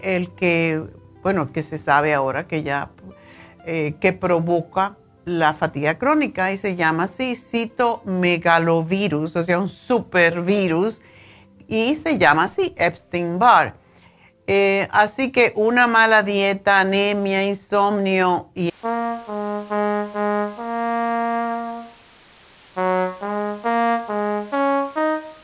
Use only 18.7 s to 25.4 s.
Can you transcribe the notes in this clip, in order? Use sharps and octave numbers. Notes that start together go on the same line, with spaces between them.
A#3
G#3
G#3
G#3
A#3
F#3
G#3
A#3
G#3
C#4
D#4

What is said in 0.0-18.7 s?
el que, bueno, que se sabe ahora que ya eh, que provoca la fatiga crónica y se llama así citomegalovirus, o sea, un supervirus, y se llama así Epstein-Barr. Eh, así que una mala dieta, anemia, insomnio y